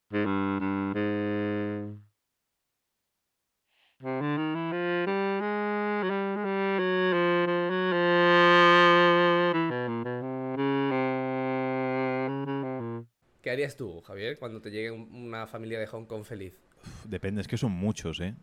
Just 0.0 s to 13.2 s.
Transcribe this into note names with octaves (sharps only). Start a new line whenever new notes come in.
G#2
G2
G2
G#2
C3
D3
D#3
E3
F3
G3
G#3
F#3
G3
G#3
G3
F#3
F3
F3
F#3
F3
E3
B2
A#2
B2
C3
C#3
C3
C#3
C#3
C3
A#2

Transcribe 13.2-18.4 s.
¿Qué harías tú, Javier, cuando te llegue un- una familia de Hong Kong feliz? Uf, Depende, es que son muchos, ¿eh?